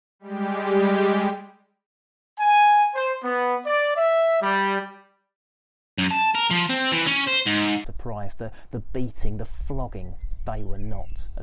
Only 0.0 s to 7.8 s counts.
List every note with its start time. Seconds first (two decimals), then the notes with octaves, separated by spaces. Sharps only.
0.19 G3 G#3 G4
2.40 G#5
2.95 C5
3.23 B3
3.65 D5
3.96 E5
4.41 G3
5.98 F#2
6.11 A5
6.35 A#4
6.51 F3
6.70 C4
6.92 E3
7.06 C#4
7.27 C5
7.46 G#2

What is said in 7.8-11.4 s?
surprise. The, the beating, the flogging, they were not a